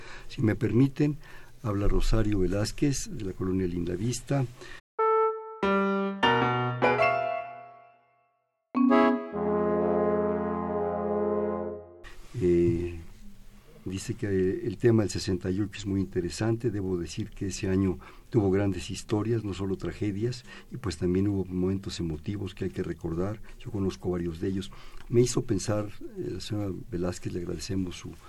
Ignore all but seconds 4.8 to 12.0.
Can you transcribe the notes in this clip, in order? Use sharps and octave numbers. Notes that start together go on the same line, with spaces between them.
A4
G3
B2 A#4 A#5 A6 F7 G7
B2
B2 G#4 B4 D7
E5 F5 C#6 C7 E7
B3 C#4
E4 G#4 C#5
F2 G#3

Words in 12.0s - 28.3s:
Eh, dice que el tema del 68 es muy interesante. Debo decir que ese año tuvo grandes historias, no solo tragedias, y pues también hubo momentos emotivos que hay que recordar. Yo conozco varios de ellos. Me hizo pensar, eh, la señora Velázquez, le agradecemos su,